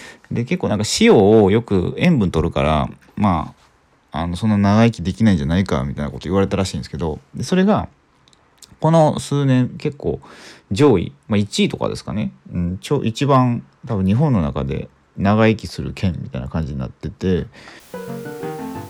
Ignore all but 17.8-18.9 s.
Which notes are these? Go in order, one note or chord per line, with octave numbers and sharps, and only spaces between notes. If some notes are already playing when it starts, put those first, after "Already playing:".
F#3 A#4 B4
C#3 F#3 A#3
D3 F#6
C3 D#3
F2 A3 C4
G2 A#2 D3 A5